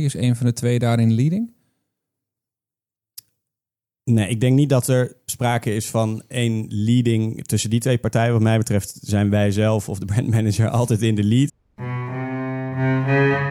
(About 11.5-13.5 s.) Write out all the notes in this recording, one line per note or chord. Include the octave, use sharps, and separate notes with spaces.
B2
C3
C3
C#3